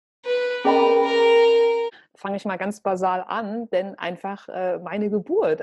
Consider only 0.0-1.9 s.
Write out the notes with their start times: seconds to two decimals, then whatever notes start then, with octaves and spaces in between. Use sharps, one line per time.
0.25 B4
0.64 C#4 G#4 A#4 D#5 G5 B5
1.03 A#4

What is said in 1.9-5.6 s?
fange ich mal ganz basal an, denn einfach äh, meine Geburt.